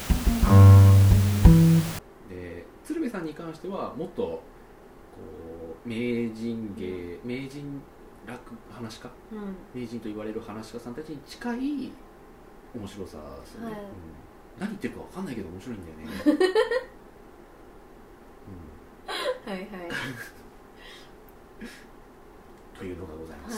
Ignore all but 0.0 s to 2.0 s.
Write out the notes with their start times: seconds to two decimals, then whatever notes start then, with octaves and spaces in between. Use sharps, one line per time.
0.10 B3
0.27 A#3
0.43 G2 A3
1.11 G#3
1.45 E3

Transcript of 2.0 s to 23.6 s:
うん、で鶴瓶さんに関してはもっとこう名人芸名人楽話家？うん。名人と言われる話し家さんたちに近い面白さですよね、はい。うん。何言ってるか分かんないけど面白いんだよね、うん、はいはい。というのがございます。